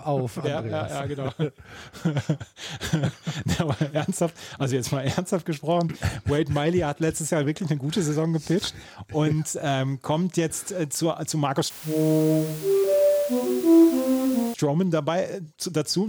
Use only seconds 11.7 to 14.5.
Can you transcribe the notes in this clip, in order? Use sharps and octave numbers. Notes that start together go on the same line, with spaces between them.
D#3
G4
D5
B3
F#4
E4
C4
A#3